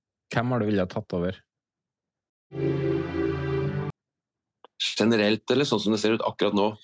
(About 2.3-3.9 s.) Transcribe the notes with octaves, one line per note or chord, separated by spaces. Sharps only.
F2 C#3 E3 G4
E2 C#3 E3 G4
G2 D3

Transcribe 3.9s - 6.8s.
Generelt, eller sånn som det ser ut akkurat nå?